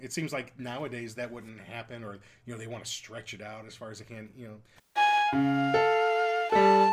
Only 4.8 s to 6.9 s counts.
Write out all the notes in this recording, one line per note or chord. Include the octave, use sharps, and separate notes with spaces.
G#5
C#3 F5
A4
G3 A4 A5